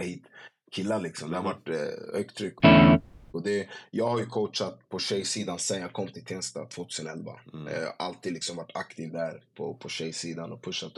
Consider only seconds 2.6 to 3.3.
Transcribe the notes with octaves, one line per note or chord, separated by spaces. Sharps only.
E2 D3 A3 C#4 E4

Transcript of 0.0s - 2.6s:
hit killar liksom. Det har mhm. varit eh, högt tryck.